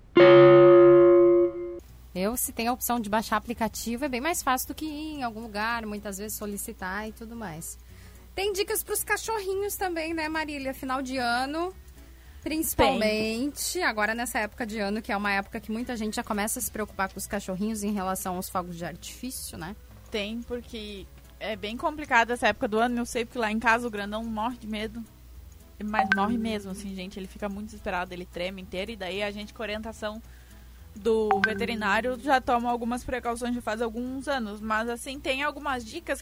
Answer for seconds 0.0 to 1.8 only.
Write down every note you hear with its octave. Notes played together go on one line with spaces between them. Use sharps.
F4 C#5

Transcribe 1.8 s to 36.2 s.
Eu, se tem a opção de baixar aplicativo, é bem mais fácil do que ir em algum lugar, muitas vezes solicitar e tudo mais. Tem dicas para os cachorrinhos também, né, Marília? Final de ano, principalmente. Tem. Agora, nessa época de ano, que é uma época que muita gente já começa a se preocupar com os cachorrinhos em relação aos fogos de artifício, né? Tem, porque é bem complicado essa época do ano. Eu sei porque lá em casa o grandão morre de medo. Mas morre mesmo, assim, gente. Ele fica muito desesperado, ele treme inteiro. E daí a gente, com orientação do veterinário já toma algumas precauções já faz alguns anos, mas assim tem algumas dicas